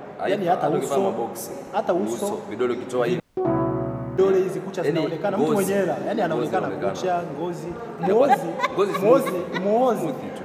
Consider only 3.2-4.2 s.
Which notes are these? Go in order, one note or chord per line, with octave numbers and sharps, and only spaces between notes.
F#4
C#2 B2 F#3 E4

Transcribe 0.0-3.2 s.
Yani hata uso hata uso vidole ukitoa hivi.